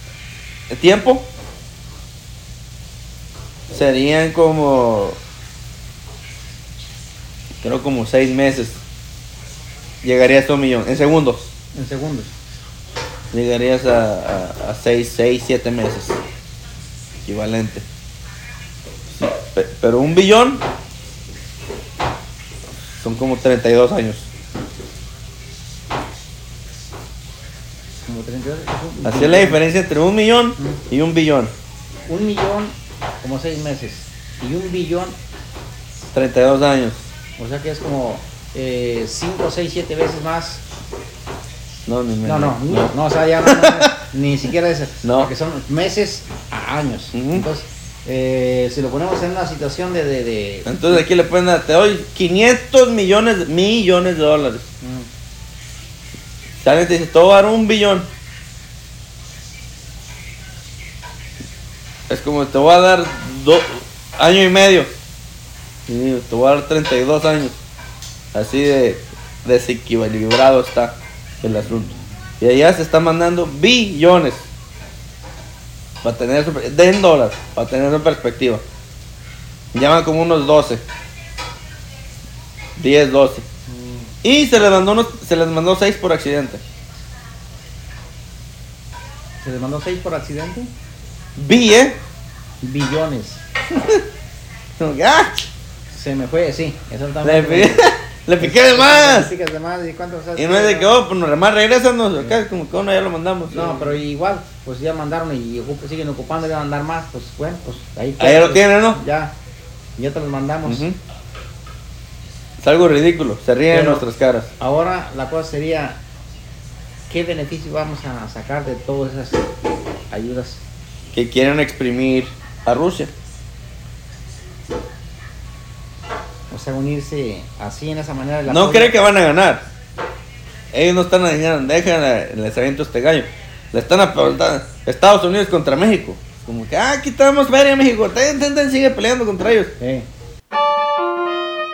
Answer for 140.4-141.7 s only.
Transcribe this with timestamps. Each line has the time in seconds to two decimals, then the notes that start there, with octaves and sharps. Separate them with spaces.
140.52 D5 A5
140.97 F4
141.27 D#5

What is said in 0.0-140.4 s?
tiempo. Serían como, creo como seis meses. Llegarías a un millón, en segundos. En segundos. Llegarías a, a, a seis, seis, siete meses. Equivalente. Sí, pero un billón son como 32 años. Como 32. es un- Así es la diferencia entre un millón y un billón. Un millón, como seis meses. Y un billón, 32 años. o sea que es como 5, 6, 7 veces más. No, ni No, no, no, no, o sea, ya no, ni siquiera eso. No. Porque son meses a años. Entonces, eh, si lo ponemos en una situación de. de, de- Entonces aquí le pueden dar, te doy 500 millones, millones de dólares. Sale y te dice, te voy a dar un billón. Es como, te voy a dar do- año y medio. Y te voy a dar 32 años. Así de desequilibrado está el asunto. Y allá se está mandando billones. Para tener eso, de en dólares, para tener en perspectiva. Llaman como unos 12. 10, 12. Y se les mandó unos, se les mandó 6 por accidente. ¿Se les mandó 6 por accidente? Vi, ¿eh? Billones. Se me fue, sí, exactamente. Le piqué de más. Le picas de más, ¿y cuánto estás Y no es de que, oh, pues nomás regresanos acá, como que uno ya lo mandamos. No, pero igual, pues ya mandaron y siguen ocupando y van a mandar más, pues bueno, pues ahí Ahí lo pues, tienen, ¿no? Ya, ya te los mandamos. Es algo ridículo, se ríen en nuestras caras. Ahora la cosa sería, ¿qué beneficio vamos a sacar de todas esas ayudas? Que quieren exprimir a Rusia. O sea, unirse así en esa manera. No cree que van a ganar. Ellos no están ganando, dejan les aviento este gallo. Le están apuntando Estados Unidos contra México. Como que, ah, aquí estamos feria México, ten, ten, ten, sigue peleando contra ellos. Eh,